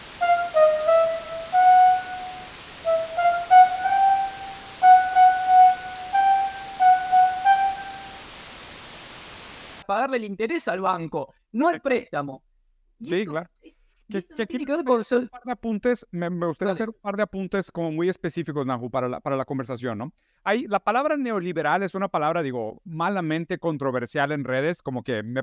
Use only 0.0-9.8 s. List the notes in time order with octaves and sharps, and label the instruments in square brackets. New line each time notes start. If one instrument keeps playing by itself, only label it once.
[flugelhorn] F5
D#5
E5
F#5
E5
F5
F#5
G5
F#5
F#5
F#5
G5
F#5
F#5
G5